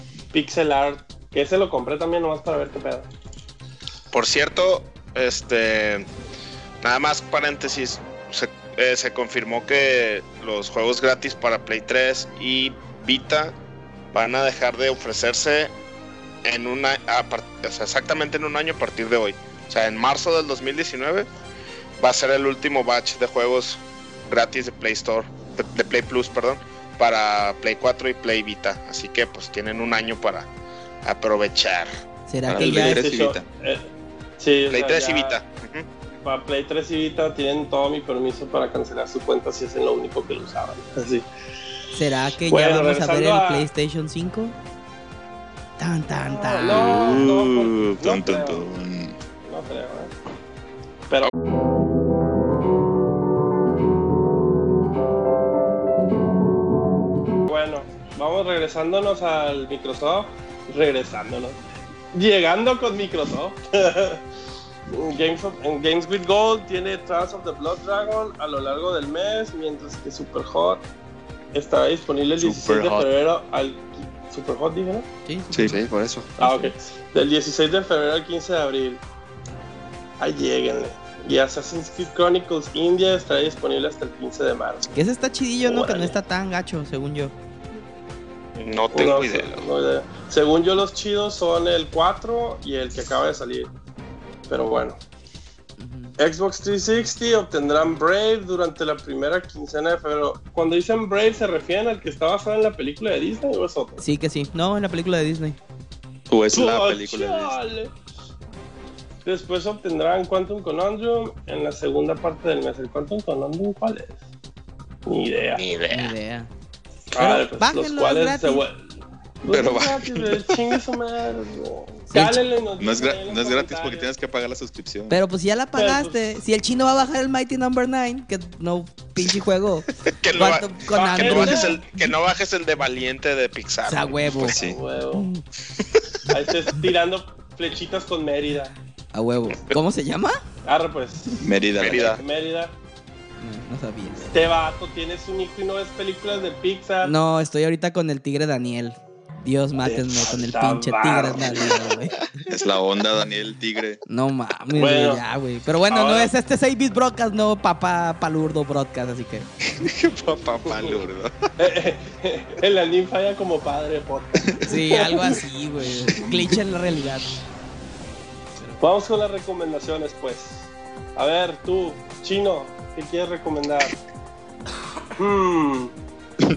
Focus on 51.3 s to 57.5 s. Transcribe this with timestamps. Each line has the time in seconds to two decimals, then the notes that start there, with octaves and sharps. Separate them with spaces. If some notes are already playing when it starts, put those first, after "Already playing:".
51.33 E2
51.47 C3 E3 G3
51.63 E2
51.76 C3 E3 G3
51.91 E2
52.06 C3 E3 G3
52.20 E2
52.35 C3 E3 G3
52.49 D3
52.63 F#3 B3 D4
52.78 D3
52.92 F#3 B3 D4
53.07 D3
53.22 F#3 B3 D4
53.37 D3
53.50 F#3 B3 D4
53.65 E2
53.80 D3 F#3
53.94 E2
54.09 D3 F#3
54.23 E2
54.37 D3 F#3
54.53 E2
54.66 D3 F#3
54.81 G3
54.96 D4 G4 C5 E5
55.10 G3
55.25 D4 G4 C5 E5
55.40 G3
55.53 D4 G4 C5 E5
55.68 G3
55.82 D4 G4 C5 E5
55.97 F#2
56.11 D3 F#3 A3
56.26 F#2
56.41 D3 F#3 A3
56.56 F#2
56.70 D3 F#3 A3
56.84 F#2
56.98 D3 F#3 A3
57.14 D3
57.28 F#3 A3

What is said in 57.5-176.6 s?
bueno, vamos regresándonos al Microsoft. Regresándonos. Llegando con Microsoft. Games, of- en Games with Gold tiene Trans of the Blood Dragon a lo largo del mes, mientras que Super Hot estará disponible el 16 Super de Hot. febrero al... Super Hot, dije, ¿no? Sí, Sí. Sí, por eso. Ah, ok. Del 16 de febrero al 15 de abril. Ahí lleguenle. Y Assassin's Creed Chronicles India estará disponible hasta el 15 de marzo. Que ese está chidillo, ¿no? Que no está tan gacho, según yo. No tengo No, idea. no idea. Según yo, los chidos son el 4 y el que acaba de salir. Pero bueno. Xbox 360 obtendrán Brave durante la primera quincena de febrero. Cuando dicen Brave, ¿se refieren al que está basado en la película de Disney o es otro? Sí que sí. No, en la película de Disney. O es la ¡Oh, película de chale! Después obtendrán Quantum Conundrum en la segunda parte del mes. ¿El Quantum Conundrum cuál es? Ni idea. Ni Ni idea. idea. Ah, pues, los cuales es se gratis. vuel- Pero Pues es gratis, güey, chingue su madre, güey. Sí. Cálenle, nos No es, no es gratis porque tienes que pagar la suscripción. Pero pues ya la Pero, pagaste. pues- Si el chino va a bajar el Mighty Number 9, que no pinche juego. Que no, con Ah, que no bajes el, que no bajes el de Valiente de O Pixar. sea, huevo. Pues sí. Huevo. Ahí estés tirando flechitas con Mérida. A huevo. ¿Cómo se llama? Arre pues, Mérida. Mérida. Mérida. No, no sabía. Este vato, tienes un hijo y no ves películas de Pixar. No, estoy ahorita con el tigre Daniel. Dios, mátenme con el pinche tigre güey. Es la onda, Daniel Tigre. No mames, Bueno. güey, ya, güey. Pero bueno, no es este 6-bit broadcast, no papá palurdo broadcast, así que. Papá palurdo. El anime falla como padre, podcast. Sí, algo así, güey. Glitch en la realidad. Vamos con las recomendaciones, pues. A ver, tú, chino, ¿qué quieres recomendar? Hmm.